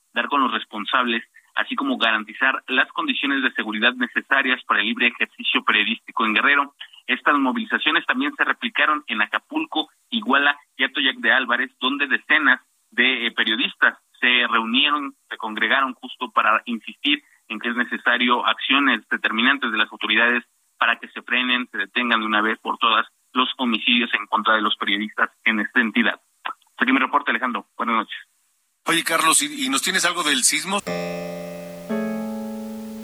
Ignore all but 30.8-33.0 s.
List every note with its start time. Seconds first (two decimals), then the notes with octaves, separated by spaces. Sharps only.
30.87 F2 D5
31.89 A3 G#4 C#5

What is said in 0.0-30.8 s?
dar con los responsables, así como garantizar las condiciones de seguridad necesarias para el libre ejercicio periodístico en Guerrero. Estas movilizaciones también se replicaron en Acapulco, Iguala y Atoyac de Álvarez, donde decenas de eh, periodistas se reunieron, se congregaron justo para insistir en que es necesario acciones determinantes de las autoridades para que se frenen, se detengan de una vez por todas los homicidios en contra de los periodistas en esta entidad. Aquí mi reporte, Alejandro. Buenas noches. Oye, Carlos, ¿y, nos tienes algo del sismo?